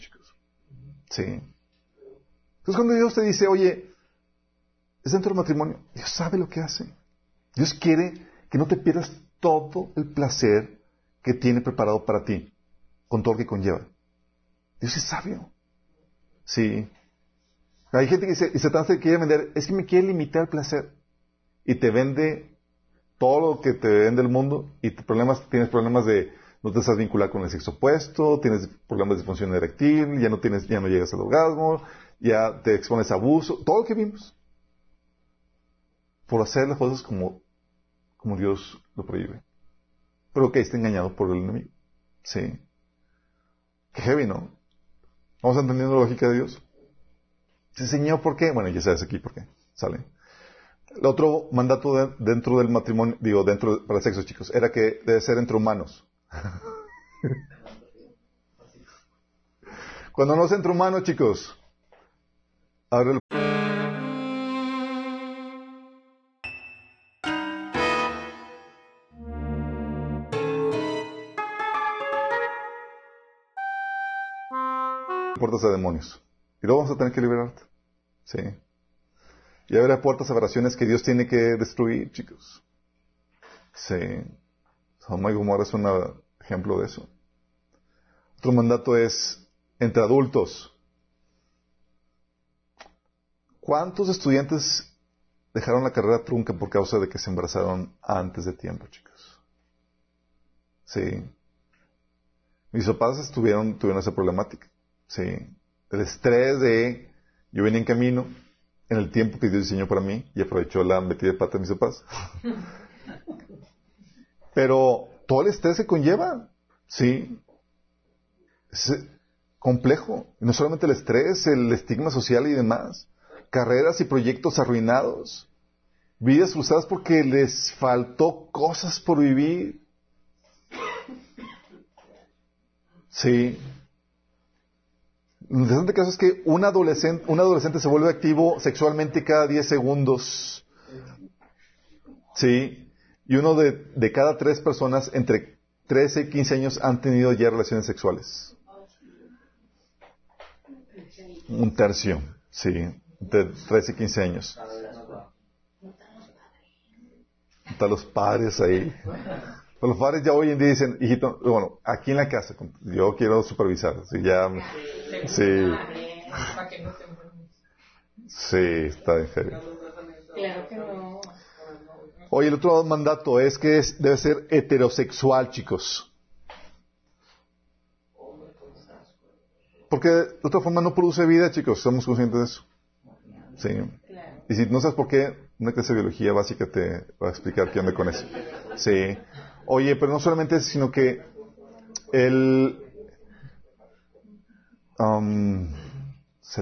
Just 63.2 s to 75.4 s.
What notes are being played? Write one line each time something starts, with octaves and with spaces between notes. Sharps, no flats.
D3 G#3
C4
E7
G3 D#4 F#5 F6 F7
D#2 A3 E4 F4 A4 B4 D#5
D2 A#3
D#3 C#4 A4
G#3 A3 D#4 B5
G#4
G#4
D6
C#5
G#4
A#4
G5
C4
F#4